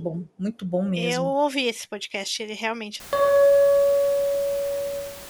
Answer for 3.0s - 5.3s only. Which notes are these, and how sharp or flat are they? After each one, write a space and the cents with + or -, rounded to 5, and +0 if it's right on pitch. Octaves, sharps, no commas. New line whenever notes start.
C#5 +25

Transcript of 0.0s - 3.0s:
bom, muito bom mesmo. Eu ouvi esse podcast, ele realmente